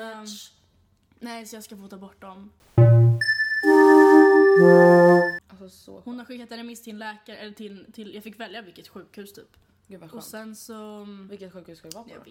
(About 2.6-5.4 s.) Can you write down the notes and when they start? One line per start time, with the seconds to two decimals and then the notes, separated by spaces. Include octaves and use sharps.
2.78 A#2
3.21 A6
3.65 D#4 G4
4.57 F3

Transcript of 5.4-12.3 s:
Alltså så Hon har skickat en remiss till en läkare, eller till, till jag fick välja vilket sjukhus typ. Gud vad Och skönt. sen så, Vilket sjukhus ska det vara på jag då?